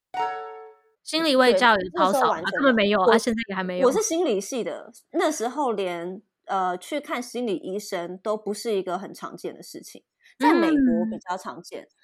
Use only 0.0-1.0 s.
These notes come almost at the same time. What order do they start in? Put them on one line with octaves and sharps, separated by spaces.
F#5 A#5 A4 C#5